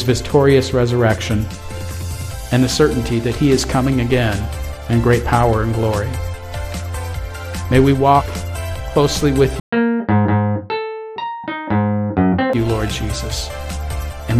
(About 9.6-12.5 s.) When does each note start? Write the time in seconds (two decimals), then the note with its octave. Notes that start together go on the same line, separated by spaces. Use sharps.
9.72 A#3
10.09 G#2
10.28 G#2
10.70 A4
11.18 A#5
11.48 D#4
11.70 G#2
12.17 F#2
12.38 C4